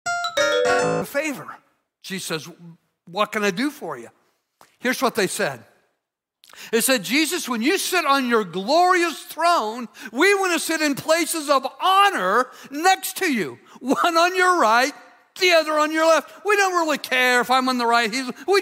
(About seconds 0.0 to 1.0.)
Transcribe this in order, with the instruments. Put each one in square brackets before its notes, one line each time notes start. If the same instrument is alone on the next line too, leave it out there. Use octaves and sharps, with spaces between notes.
[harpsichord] F5
[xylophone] E6
[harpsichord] D#4 A#4 [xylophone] C#5 D5 C#7
[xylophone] B4
[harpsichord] A#3 C#4 F#4
A1 A5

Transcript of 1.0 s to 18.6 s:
a favor. Jesus says, What can I do for you? Here's what they said. It said, Jesus, when you sit on your glorious throne, we want to sit in places of honor next to you, one on your right the other on your left. We don't really care if I'm on the right. He's, we